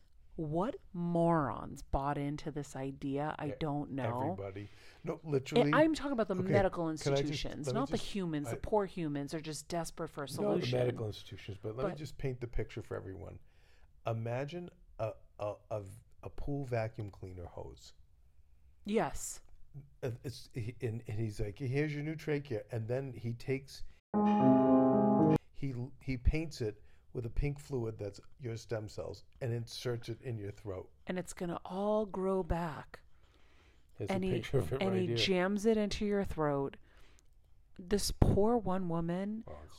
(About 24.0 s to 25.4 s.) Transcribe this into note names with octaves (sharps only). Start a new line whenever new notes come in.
G#3
C3
C4
G#3
D#3